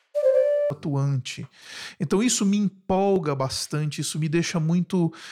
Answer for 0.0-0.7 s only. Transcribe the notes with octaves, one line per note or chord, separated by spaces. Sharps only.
D5
C5
D5